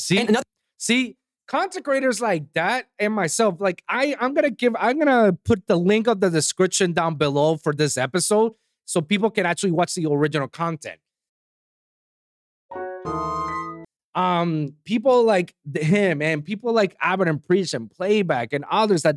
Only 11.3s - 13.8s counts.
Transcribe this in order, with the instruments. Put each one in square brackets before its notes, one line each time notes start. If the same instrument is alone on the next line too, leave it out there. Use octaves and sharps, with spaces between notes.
[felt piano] F#4 F#5 A#5 [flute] C#5
[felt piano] D#2 [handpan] E3 E4 A4 [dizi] C6 [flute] D#6
[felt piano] B6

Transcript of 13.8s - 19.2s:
Um, people like him and people like Abbott and Preach and Playback and others that